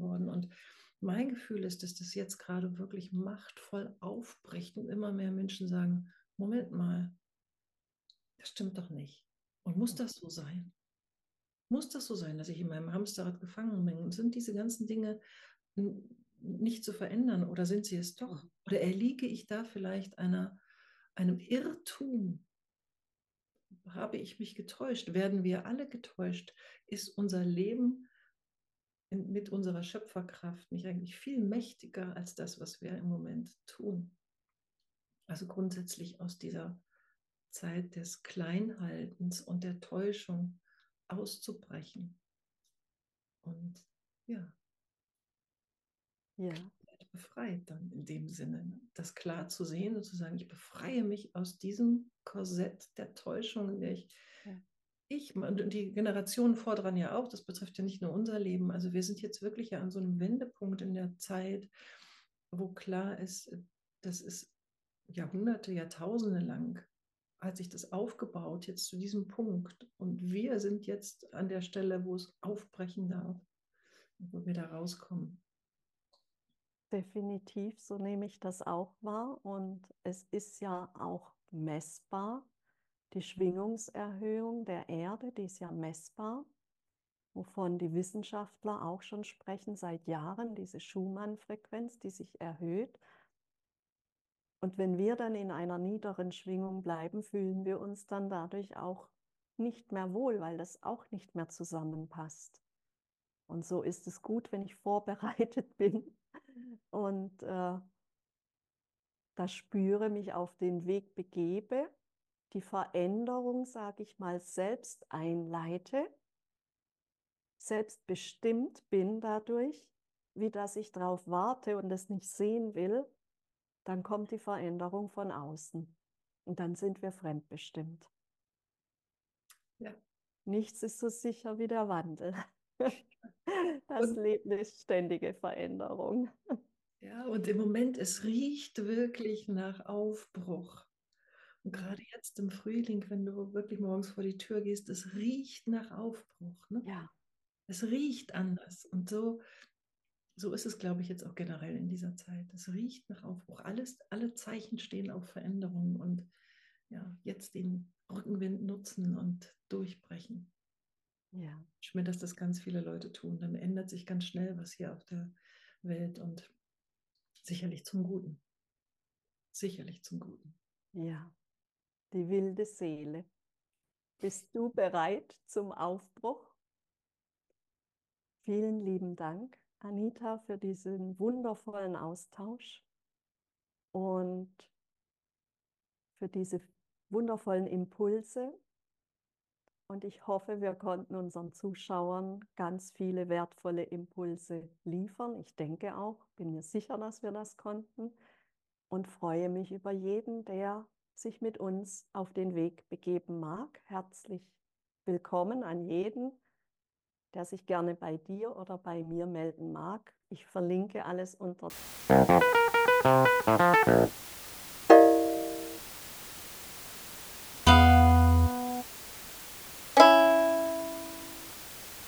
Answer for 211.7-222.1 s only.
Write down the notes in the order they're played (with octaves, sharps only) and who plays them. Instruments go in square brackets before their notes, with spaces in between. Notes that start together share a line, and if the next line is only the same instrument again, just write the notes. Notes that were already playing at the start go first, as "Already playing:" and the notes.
[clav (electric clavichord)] C2
F2
B4
A#4
A#4
B4
C3
B4
A2
F3
A4
A#1
[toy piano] E4 G4 A#4 D5 D#5 F5
[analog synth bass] E2 [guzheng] B3 F5
[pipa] C#4 E4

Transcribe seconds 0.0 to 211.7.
worden. Und mein Gefühl ist, dass das jetzt gerade wirklich machtvoll aufbricht und immer mehr Menschen sagen, Moment mal, das stimmt doch nicht. Und muss das so sein? Muss das so sein, dass ich in meinem Hamsterrad gefangen bin? Und sind diese ganzen Dinge nicht zu verändern oder sind sie es doch? Oder erliege ich da vielleicht einer, einem Irrtum? Habe ich mich getäuscht? Werden wir alle getäuscht? Ist unser Leben mit unserer Schöpferkraft nicht eigentlich viel mächtiger als das, was wir im Moment tun? Also grundsätzlich aus dieser Zeit des Kleinhaltens und der Täuschung auszubrechen. Und ja, ja. Befreit dann in dem Sinne, ne? das klar zu sehen und zu sagen, ich befreie mich aus diesem Korsett der Täuschung, in der ich, ja. ich und die Generationen fordern ja auch, das betrifft ja nicht nur unser Leben, also wir sind jetzt wirklich ja an so einem Wendepunkt in der Zeit, wo klar ist, das ist Jahrhunderte, Jahrtausende lang hat sich das aufgebaut jetzt zu diesem Punkt. Und wir sind jetzt an der Stelle, wo es aufbrechen darf, wo wir da rauskommen. Definitiv, so nehme ich das auch wahr. Und es ist ja auch messbar. Die Schwingungserhöhung der Erde, die ist ja messbar, wovon die Wissenschaftler auch schon sprechen seit Jahren, diese Schumann-Frequenz, die sich erhöht. Und wenn wir dann in einer niederen Schwingung bleiben, fühlen wir uns dann dadurch auch nicht mehr wohl, weil das auch nicht mehr zusammenpasst. Und so ist es gut, wenn ich vorbereitet bin und äh, da spüre, mich auf den Weg begebe, die Veränderung, sage ich mal, selbst einleite, selbstbestimmt bin dadurch, wie dass ich darauf warte und es nicht sehen will, dann kommt die Veränderung von außen. Und dann sind wir fremdbestimmt. Ja. Nichts ist so sicher wie der Wandel. Das und, Leben ist ständige Veränderung. Ja, und im Moment, es riecht wirklich nach Aufbruch. Und gerade jetzt im Frühling, wenn du wirklich morgens vor die Tür gehst, es riecht nach Aufbruch. Ne? Ja. Es riecht anders. Und so so ist es, glaube ich, jetzt auch generell in dieser Zeit. Es riecht nach Aufbruch. Alles, alle Zeichen stehen auf Veränderung und ja, jetzt den Rückenwind nutzen und durchbrechen. Ja. Ich mir, dass das ganz viele Leute tun. Dann ändert sich ganz schnell was hier auf der Welt und sicherlich zum Guten. Sicherlich zum Guten. Ja, die wilde Seele. Bist du bereit zum Aufbruch? Vielen lieben Dank Anita, für diesen wundervollen Austausch und für diese wundervollen Impulse. Und ich hoffe, wir konnten unseren Zuschauern ganz viele wertvolle Impulse liefern. Ich denke auch, bin mir sicher, dass wir das konnten und freue mich über jeden, der sich mit uns auf den Weg begeben mag. Herzlich willkommen an jeden, der sich gerne bei dir oder bei mir melden mag. Ich verlinke alles unter